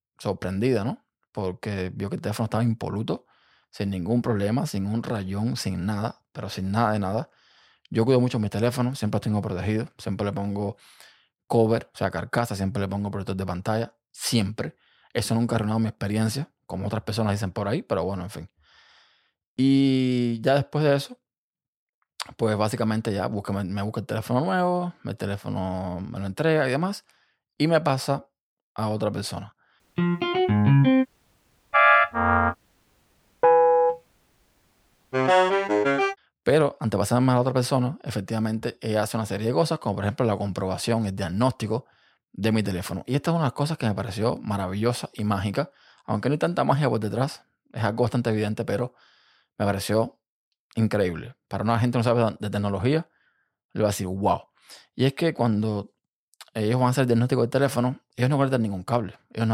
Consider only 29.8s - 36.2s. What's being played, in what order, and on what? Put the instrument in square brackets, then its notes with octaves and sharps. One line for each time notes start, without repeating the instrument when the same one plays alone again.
[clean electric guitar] F3
F4
F#4
G#2
C#3
C4
[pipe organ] D5 E5 F5 G#5 D6
F2 A#3
[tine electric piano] B4 G#5
[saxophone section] C3
F#3
G3
G#2
C#3
G4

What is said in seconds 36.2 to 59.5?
Pero antes de pasarme a la otra persona, efectivamente ella hace una serie de cosas, como por ejemplo la comprobación, el diagnóstico de mi teléfono. Y esta es una de las cosas que me pareció maravillosa y mágica, aunque no hay tanta magia por detrás, es algo bastante evidente, pero me pareció increíble. Para una gente que no sabe de tecnología, le va a decir, wow. Y es que cuando ellos van a hacer el diagnóstico del teléfono, ellos no conectan ningún cable, ellos no